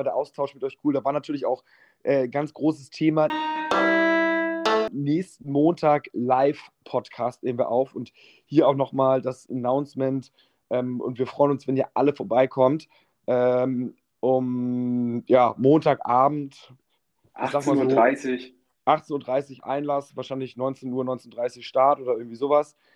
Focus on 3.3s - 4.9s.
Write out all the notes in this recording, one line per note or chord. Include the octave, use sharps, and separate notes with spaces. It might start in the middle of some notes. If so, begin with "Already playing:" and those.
Already playing: D#4
G3 E4
A3